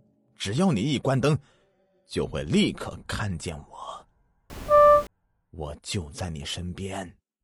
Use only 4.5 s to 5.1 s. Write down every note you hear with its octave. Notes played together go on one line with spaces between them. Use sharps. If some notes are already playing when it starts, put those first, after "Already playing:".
D5